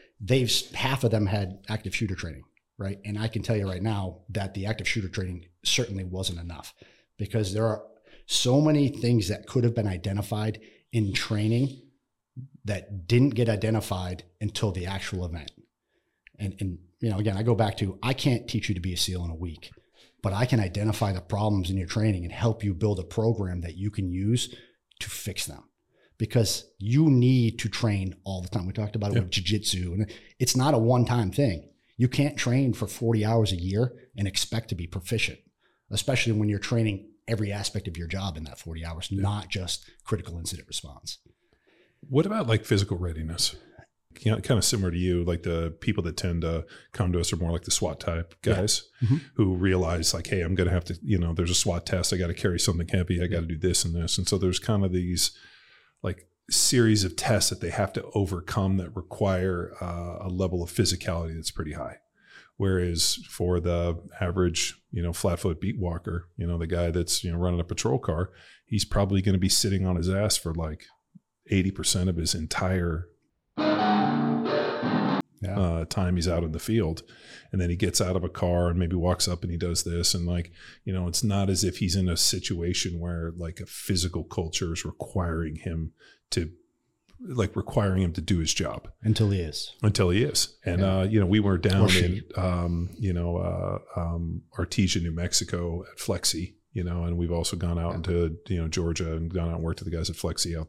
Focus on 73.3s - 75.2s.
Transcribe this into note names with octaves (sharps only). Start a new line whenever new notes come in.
G#2 D3 D#4 C5 D#5 E5
G#3 G#4 F#5 G5
A#2 D3
E4 F4 G#4 A#4 C#5 D5
B2 D#3 E3 G#3 C4
D3 F#3 G3 B3 C#4 D4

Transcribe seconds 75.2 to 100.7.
yeah. uh, time he's out in the field. And then he gets out of a car and maybe walks up and he does this. And like, you know, it's not as if he's in a situation where like a physical culture is requiring him to like requiring him to do his job. Until he is. Until he is. And yeah. uh, you know we were down in um, you know uh, um, artesia new mexico at FLETC you know and we've also gone out yeah. into you know georgia and gone out and worked with the guys at FLETC out